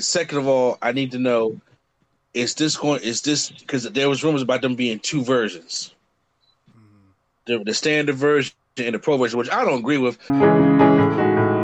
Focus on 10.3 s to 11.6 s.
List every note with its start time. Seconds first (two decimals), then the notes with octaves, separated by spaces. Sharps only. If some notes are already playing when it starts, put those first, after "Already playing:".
Already playing: C#3
10.40 E3 G#3 C#4 G#4
10.59 C#3
10.79 E3 G#3 C#4 G#4
10.98 A2
11.18 G#3 D#4 F#4
11.37 A2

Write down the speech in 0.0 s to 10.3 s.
second of all, I need to know is this going? Is this because there was rumors about them being two versions, mm-hmm. the, the standard version and the pro version, which I don't agree with.